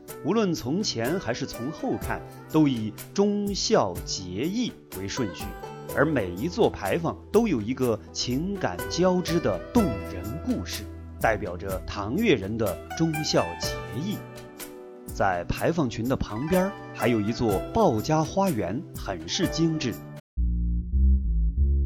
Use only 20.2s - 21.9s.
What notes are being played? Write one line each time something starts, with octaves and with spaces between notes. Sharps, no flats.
A#1
C2
A1
C#2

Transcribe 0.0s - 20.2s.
无论从前还是从后看，都以忠孝节义为顺序，而每一座牌坊都有一个情感交织的动人故事，代表着唐岳人的忠孝节义。在牌坊群的旁边，还有一座鲍家花园，很是精致。